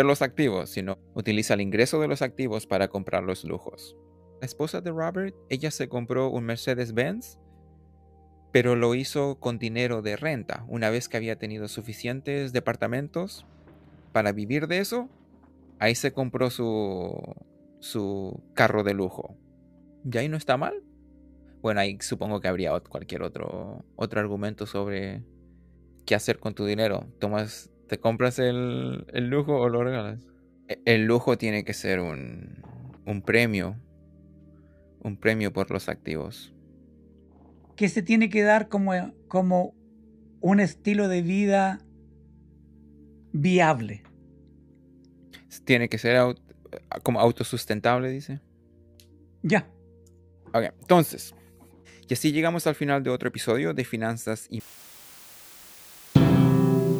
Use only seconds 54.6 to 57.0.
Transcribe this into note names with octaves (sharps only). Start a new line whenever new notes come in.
C3 E3 F#3